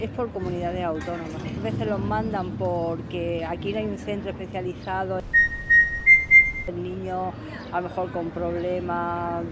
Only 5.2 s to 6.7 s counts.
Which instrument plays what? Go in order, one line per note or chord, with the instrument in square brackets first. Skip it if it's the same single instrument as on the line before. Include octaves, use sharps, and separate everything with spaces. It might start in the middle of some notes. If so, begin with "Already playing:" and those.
[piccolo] A#6
A#6
C7
C7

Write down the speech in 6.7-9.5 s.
en niños a lo mejor con problemas